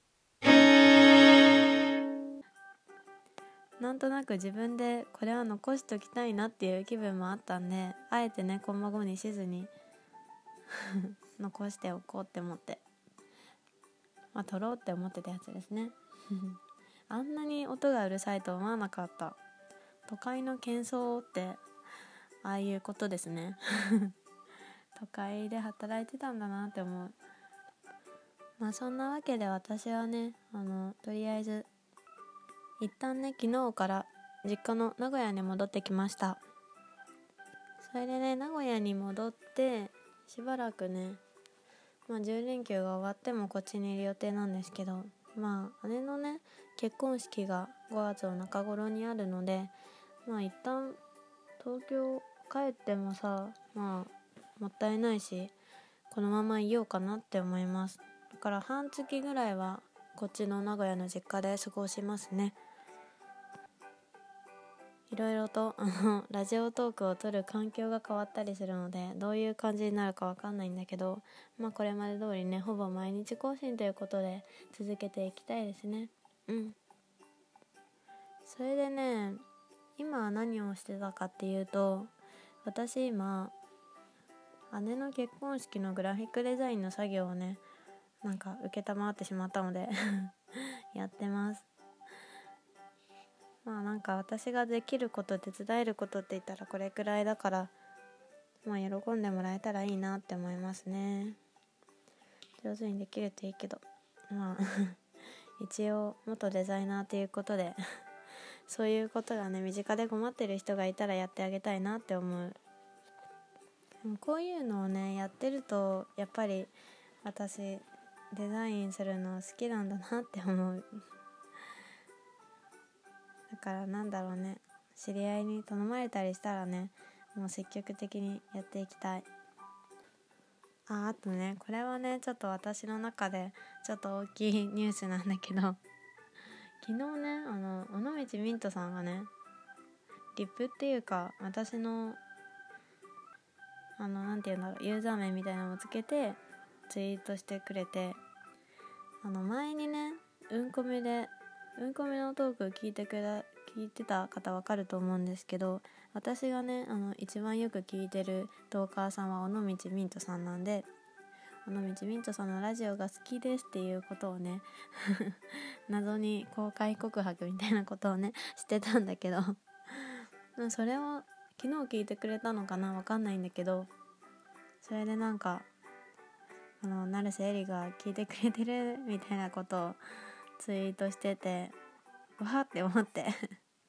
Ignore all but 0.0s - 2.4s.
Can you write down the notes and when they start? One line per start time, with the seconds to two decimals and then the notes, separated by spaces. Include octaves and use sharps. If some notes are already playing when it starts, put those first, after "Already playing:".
0.44 C#4 D#4 A4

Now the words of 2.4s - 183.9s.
なんとなく自分でこれは残しときたいなっていう気分もあったんであえてねこんまごにしずに残しておこうって思ってまあ撮ろうって思ってたやつですね。あんなに音がうるさいと思わなかった。都会の喧騒ってああいうことですね。都会で働いてたんだなって思う。まあそんなわけで私はねあのとりあえず一旦ね昨日から実家の名古屋に戻ってきました。それでね名古屋に戻ってしばらくね まあ10連休が終わってもこっちにいる予定なんですけど まあ姉のね 結婚式が5月の中頃にあるので まあ一旦東京帰ってもさまあもったいないしこのままいようかなって思います。だから半月ぐらいはこっちの名古屋の実家で過ごしますね。いろいろとあのラジオトークを撮る環境が変わったりするのでどういう感じになるかわかんないんだけどまあこれまで通りねほぼ毎日更新ということで続けていきたいですね。うん。それでね今何をしてたかっていうと私今姉の結婚式のグラフィックデザインの作業をねなんか承ってしまったのでやってます。まあなんか私ができること手伝えることって言ったらこれくらいだからまあ喜んでもらえたらいいなって思いますね。上手にできるといいけどまあ一応元デザイナーっていうことでそういうことがね身近で困ってる人がいたらやってあげたいなって思うこういうのをねやってるとやっぱり私デザインするの好きなんだなって思う。だからなんだろうね。知り合いに頼まれたりしたらねもう積極的にやっていきたい。ああとねこれはねちょっと私の中でちょっと大きいニュースなんだけど。昨日ねあの尾道ミントさんがねリップっていうか私のあの何て言うんだろうユーザー名みたいなのをつけてツイートしてくれてあの前にねうんこみでうんこみのトーク聞いてくれ聞いてた方わかると思うんですけど私がねあの一番よく聞いてるトーカーさんは尾道ミントさんなんで尾道ミントさんのラジオが好きですっていうことをね謎に公開告白みたいなことをねしてたんだけどそれを昨日聞いてくれたのかな？わかんないんだけどそれでなんかあの成瀬えりが聞いてくれてるみたいなことをツイートしててわって思って